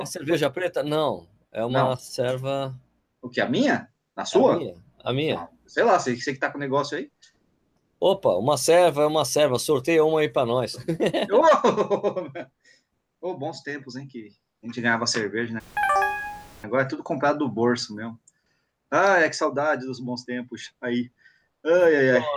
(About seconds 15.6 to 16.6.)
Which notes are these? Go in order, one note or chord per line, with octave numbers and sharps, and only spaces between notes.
G#5
G5
D5
G4
G#5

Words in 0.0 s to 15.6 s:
É cerveja preta? Não. É uma Não. serva. O que? A minha? Na sua? A minha. A minha. Não, sei lá, você, você que tá com o negócio aí. Opa, uma serva é uma serva. Sorteia uma aí pra nós. oh, oh, bons tempos, hein? Que a gente ganhava cerveja, né?